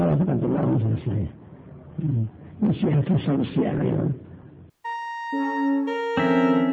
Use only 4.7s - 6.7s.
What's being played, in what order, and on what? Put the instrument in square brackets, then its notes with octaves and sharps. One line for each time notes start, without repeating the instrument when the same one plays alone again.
[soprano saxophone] A#5
[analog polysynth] C#4 A4
[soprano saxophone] A#4
[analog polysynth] D#3 F3 A4 [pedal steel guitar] C4 C#4 E5